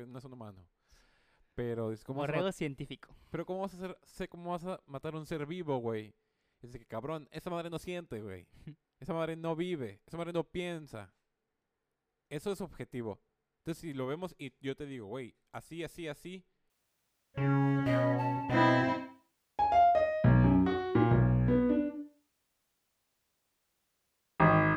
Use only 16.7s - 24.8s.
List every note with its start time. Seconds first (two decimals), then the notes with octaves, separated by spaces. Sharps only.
17.37 C#3 C#4
17.86 B2 D#5
18.18 A5
18.49 B2 C4 E4 D#5
19.59 G#5
19.72 F5
19.95 D#5
20.24 B1
20.44 F#2
20.66 F#4
20.95 A#2
21.11 B1
21.48 B3
21.69 D4
24.40 G#1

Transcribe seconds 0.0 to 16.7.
Porque no es un humano. Pero es como... vas a Borrego científico. Pero ¿cómo vas a hacer... Sé cómo vas a matar a un ser vivo, güey? Dice que, cabrón, esa madre no siente, güey. Esa madre no vive. Esa madre no piensa. Eso es objetivo. Entonces, si lo vemos y yo te digo, güey, así, así, así,